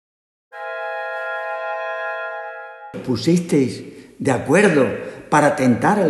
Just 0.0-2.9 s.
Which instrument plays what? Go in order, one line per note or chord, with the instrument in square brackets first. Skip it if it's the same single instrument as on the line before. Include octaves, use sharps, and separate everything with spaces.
[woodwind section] A#4 C5 E5 F5 G#5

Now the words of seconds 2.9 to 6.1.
pusisteis de acuerdo para tentar al